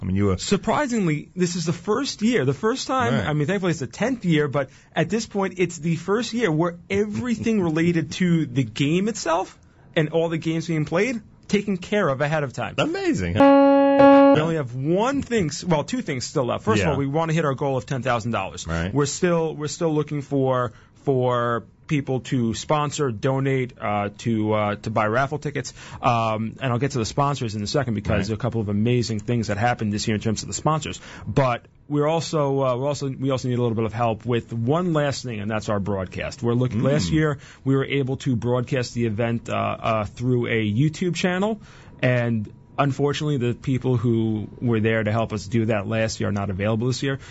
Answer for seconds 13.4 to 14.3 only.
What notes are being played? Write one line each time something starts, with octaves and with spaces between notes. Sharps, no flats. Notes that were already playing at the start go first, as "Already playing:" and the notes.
Already playing: C#4
C#4